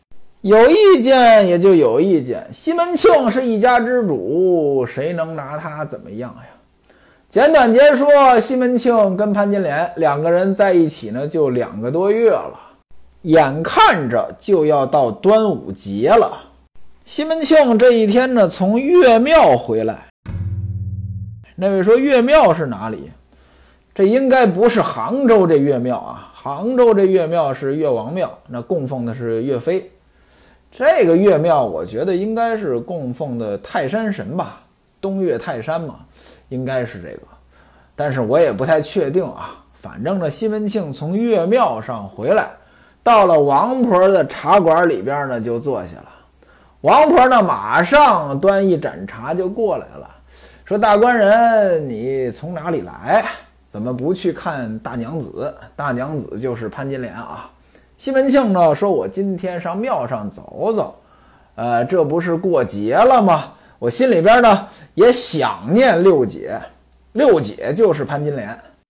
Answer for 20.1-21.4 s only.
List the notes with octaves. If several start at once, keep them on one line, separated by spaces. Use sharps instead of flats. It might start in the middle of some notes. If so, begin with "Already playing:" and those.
A1 F#2